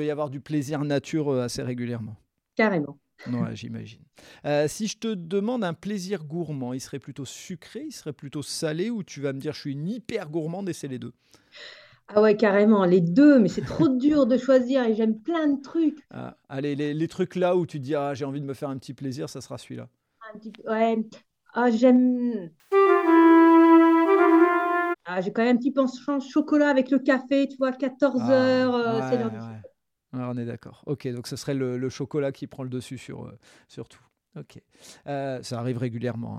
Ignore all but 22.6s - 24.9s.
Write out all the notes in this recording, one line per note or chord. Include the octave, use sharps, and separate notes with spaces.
G4
F4
E4
G4
F4
E4
F4